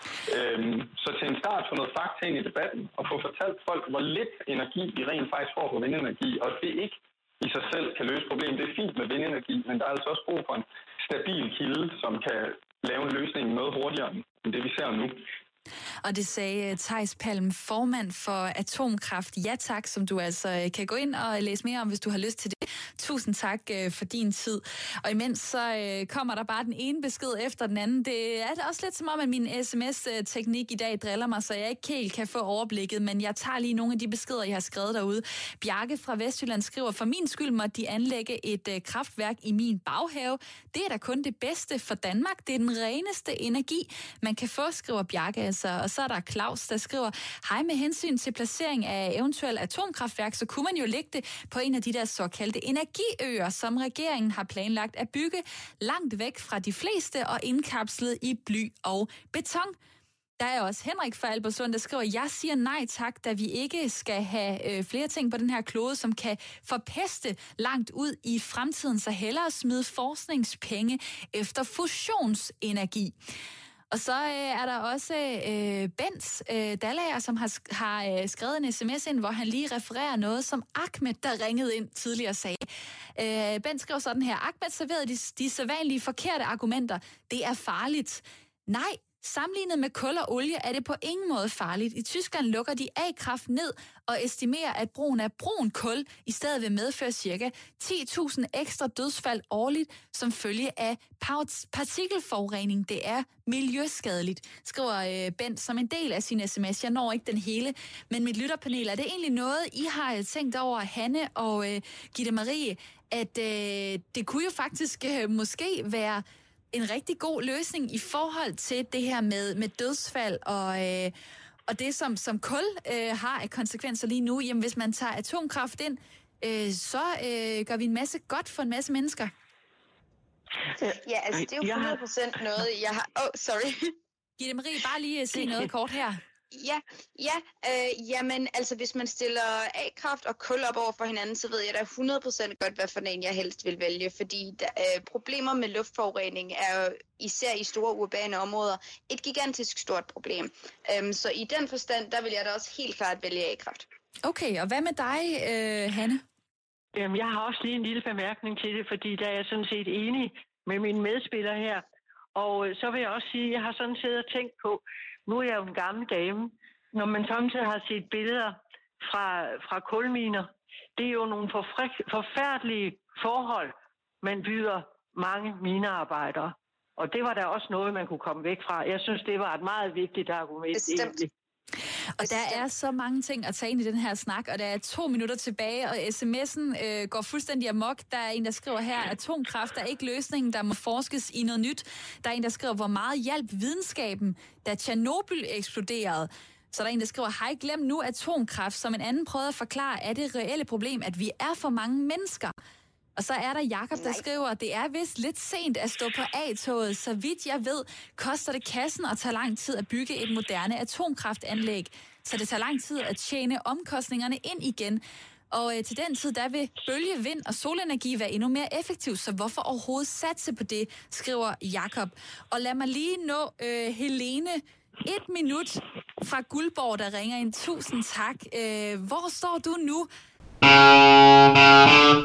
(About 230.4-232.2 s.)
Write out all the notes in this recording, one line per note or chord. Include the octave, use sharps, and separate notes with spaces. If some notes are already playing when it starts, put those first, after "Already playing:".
C#3
C#3
D3